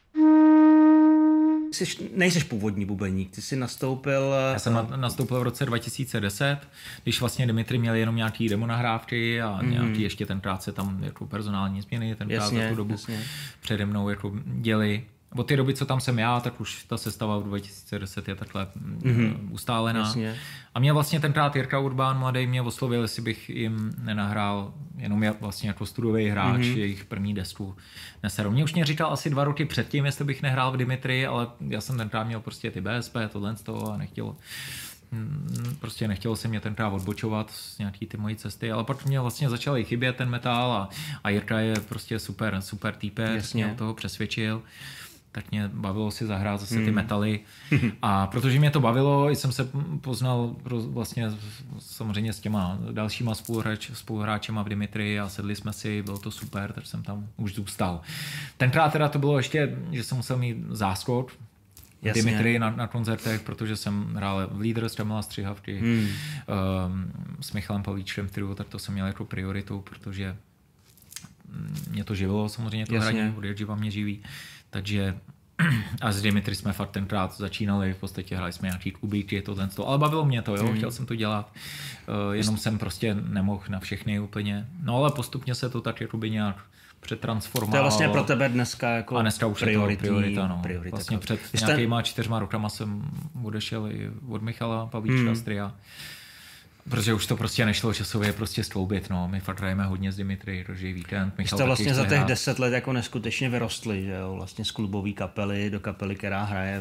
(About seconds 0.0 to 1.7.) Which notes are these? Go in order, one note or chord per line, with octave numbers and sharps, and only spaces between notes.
D#4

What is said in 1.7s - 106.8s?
seš, nejseš původní bubeník, ty jsi nastoupil... Já jsem na, nastoupil v roce 2010, když vlastně Dimitri měl jenom nějaký demo nahrávky a mm. nějaký ještě tenkrát se tam jako personální změny tenkrát jasně, za tu dobu jasně. přede mnou jako děli. Od té doby, co tam jsem já, tak už ta sestava v 2010 je takhle mm-hmm. ustálená. Jasně. A mě vlastně tenkrát Jirka Urbán mladý mě oslovil, jestli bych jim nenahrál jenom vlastně jako studový hráč mm-hmm. jejich první desku Neseru. Mě už mě říkal asi dva roky předtím, jestli bych nehrál v Dimitri, ale já jsem tenkrát měl prostě ty BSP, tohle z toho a nechtěl mm, prostě nechtělo se mě tenkrát odbočovat z nějaký ty mojí cesty, ale pak mě vlastně začal chybět ten metal a, a Jirka je prostě super, super týpek, mě toho přesvědčil tak mě bavilo si zahrát zase ty hmm. metaly. A protože mě to bavilo, jsem se poznal vlastně samozřejmě s těma dalšíma spoluhráč, spoluhráčema v Dimitri a sedli jsme si, bylo to super, tak jsem tam už zůstal. Tenkrát teda to bylo ještě, že jsem musel mít záskok, Jasně. Dimitri na, na koncertech, protože jsem hrál v Leader s Jamila Střihavky, hmm. um, s Michalem Pavlíčkem v tak to jsem měl jako prioritu, protože mě to živilo samozřejmě to Jasně. hraní, od mě živí. Takže a s Dimitri jsme fakt tenkrát začínali, v podstatě hráli jsme nějaký kubíky, to ten to, ale bavilo mě to, jo, mm. chtěl jsem to dělat, uh, jenom jsem prostě nemohl na všechny úplně, no ale postupně se to tak jakoby nějak přetransformovalo. To je vlastně pro tebe dneska jako a dneska už prioritní, je to priorita, no. priorita. Vlastně před Jste... nějakýma čtyřma rokama jsem odešel i od Michala Pavlíčka mm. Stria. Protože už to prostě nešlo časově prostě skloubit, no. My fakt hrajeme hodně s Dimitry, Roží víkend. Michal jste vlastně za těch hrát. deset let jako neskutečně vyrostli, že jo? Vlastně z klubové kapely do kapely, která hraje